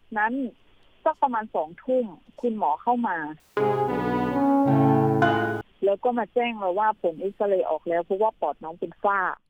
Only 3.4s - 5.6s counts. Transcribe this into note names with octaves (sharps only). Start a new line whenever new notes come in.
G#2 C3 G#3 G#4
B1 D3 B3
C#4
A2 C#3 A3 C#4 G5
G#3 F4 F#6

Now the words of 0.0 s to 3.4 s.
นั้นสักประมาณสองทุ่มคุณหมอเข้ามา